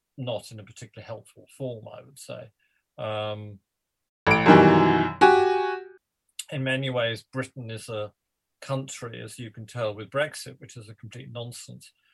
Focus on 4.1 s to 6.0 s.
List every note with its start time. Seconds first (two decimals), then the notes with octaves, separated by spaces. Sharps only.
4.27 A1 D7
4.46 F#2 B2 D#3 E3 G3
5.21 F#4 G4 G#5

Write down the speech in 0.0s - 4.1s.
not in a particularly helpful form, I would say. Um,